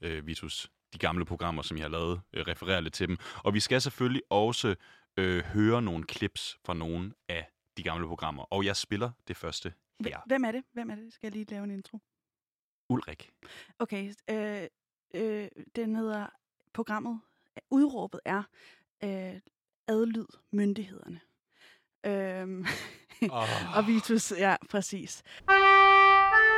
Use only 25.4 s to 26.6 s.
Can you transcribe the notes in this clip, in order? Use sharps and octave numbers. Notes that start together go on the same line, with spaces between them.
G4
A4